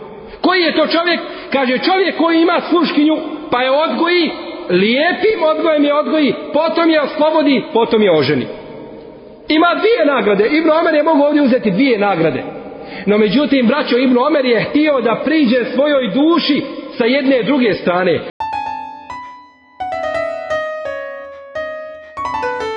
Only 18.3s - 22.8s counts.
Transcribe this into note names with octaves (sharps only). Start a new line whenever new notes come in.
A5
G#5
A5
B5
F#5
E5
D#5
E5
D#5
C#5
D#5
C#6
B5
A5
B4
A4